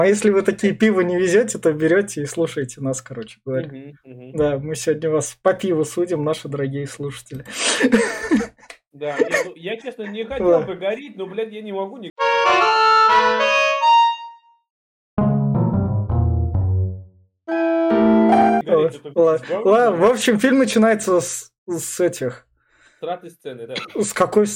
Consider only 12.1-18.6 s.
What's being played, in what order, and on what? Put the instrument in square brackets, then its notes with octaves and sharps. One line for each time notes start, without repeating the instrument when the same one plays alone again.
[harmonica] A#4 C#5
F4 F#4 D5
A4 E6 F6
A3 B4
C#5 D#5
A#5
[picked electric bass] C#3 G#3
A#2 E3 F#3 A3
F#2 C3 G3
G#2
E2 A#2
F#2
[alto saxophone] E4 [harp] G#5 G6
[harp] A3 G4 A#4
[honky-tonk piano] F5 G5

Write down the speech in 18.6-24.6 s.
гореть. Ладно, Ладно. в общем, фильм начинается с, с этих... Страты сцены, да. С какой...